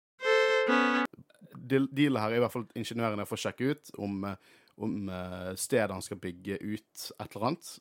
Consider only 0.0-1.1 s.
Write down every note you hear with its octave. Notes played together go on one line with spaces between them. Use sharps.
A4 C5
B3 C#4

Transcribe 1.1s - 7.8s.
dealet her er i hvert fall ingeniørene får sjekke ut om, eh, om eh, stedet han skal bygge ut et eller annet.